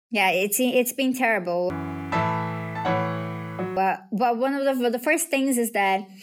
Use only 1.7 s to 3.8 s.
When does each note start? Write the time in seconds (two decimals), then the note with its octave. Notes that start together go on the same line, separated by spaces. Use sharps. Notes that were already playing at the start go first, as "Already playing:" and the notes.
Already playing: F#2 E3
2.12 A2 E3 E5 A5
2.75 A5
2.85 A2 E3 C#5 F#5
3.59 F#3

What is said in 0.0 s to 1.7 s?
Yeah, it's it's been terrible.